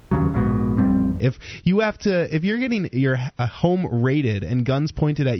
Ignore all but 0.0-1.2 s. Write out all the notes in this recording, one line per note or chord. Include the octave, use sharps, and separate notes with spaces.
D#2 C#3 F#3
A#1 G#2 B2
A1 F2 G3 C4